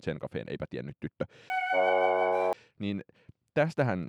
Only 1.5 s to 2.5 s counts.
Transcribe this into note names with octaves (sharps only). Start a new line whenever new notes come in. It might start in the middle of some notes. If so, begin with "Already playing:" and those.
Already playing: F#5
F#2
G5